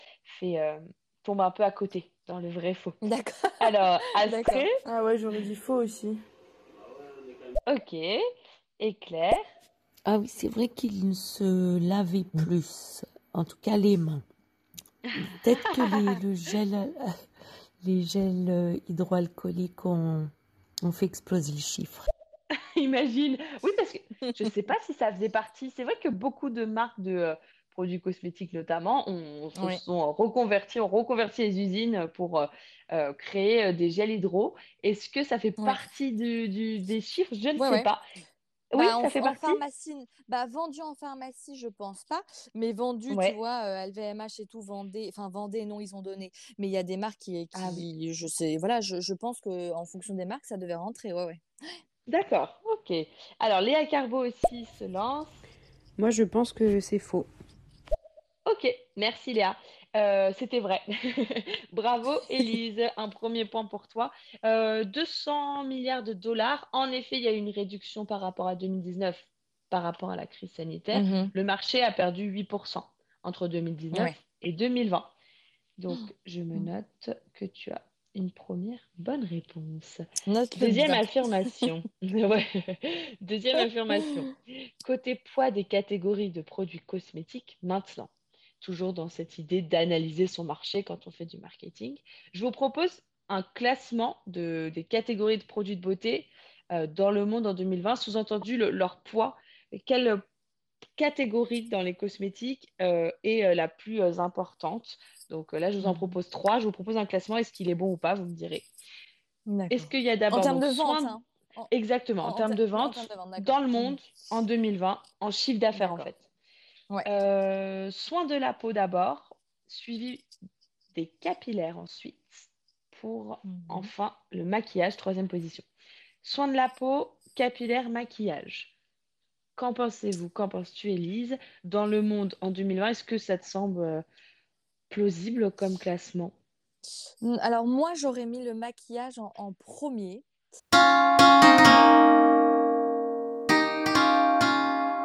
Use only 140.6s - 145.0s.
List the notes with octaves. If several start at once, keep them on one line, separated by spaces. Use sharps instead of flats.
C#4 F4
C#4 F4
C4 D#4
D#4
A#3 C#4
D#4 G4
G4
C#4 F4
C#4 F4